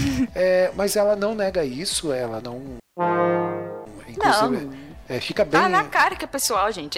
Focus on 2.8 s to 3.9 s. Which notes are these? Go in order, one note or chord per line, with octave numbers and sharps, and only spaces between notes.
G#2 D#3 F3